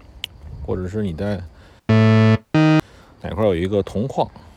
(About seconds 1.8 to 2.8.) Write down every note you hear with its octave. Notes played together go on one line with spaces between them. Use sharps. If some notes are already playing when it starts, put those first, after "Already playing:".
A2
D#3